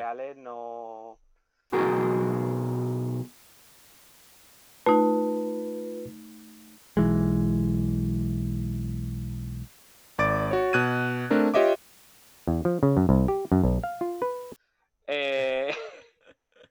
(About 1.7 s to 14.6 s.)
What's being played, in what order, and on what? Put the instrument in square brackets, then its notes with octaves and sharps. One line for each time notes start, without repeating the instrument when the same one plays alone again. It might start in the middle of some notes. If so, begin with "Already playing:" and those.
[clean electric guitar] B1 B2 F#4 G#4 A#4
[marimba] A3 D#4 [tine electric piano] F4 B4
[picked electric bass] B1 E3 G#3
[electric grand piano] G#1 D5 D6 A6 D7
F#4 C#5
B2 F#6 G#6 D#7
A3 C4 D4 A#4
F4 G4 C#5 D#5 E5 D6
[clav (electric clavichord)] E2
F3
C#3
F#2
C2
G4
F#2
B1
F5
F4
B4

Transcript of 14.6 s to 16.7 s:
Eh,